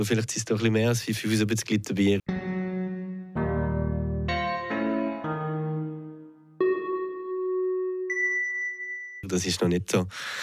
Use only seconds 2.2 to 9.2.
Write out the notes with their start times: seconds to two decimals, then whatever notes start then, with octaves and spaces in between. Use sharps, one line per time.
2.29 F#3
3.35 D#2 A#2 G3
4.28 F4 C5 A#6 C#7
4.70 A3 C#4 E4
5.24 D#3
6.61 F#4
8.10 B6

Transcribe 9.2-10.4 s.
Das ist noch nicht so